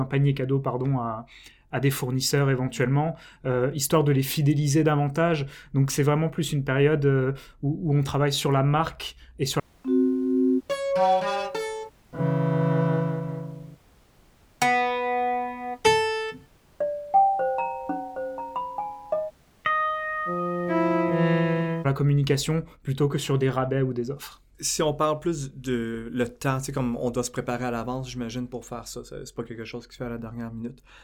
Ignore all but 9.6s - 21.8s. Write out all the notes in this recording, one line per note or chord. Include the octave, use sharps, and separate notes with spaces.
C4 F#4
C#5
F#3
G3
A4
C#3 E3
B3
A4
D5
G5
C5
A#5
C#4
C5
A#5
B5
G#5
D#5
D#5
F3
E4
E3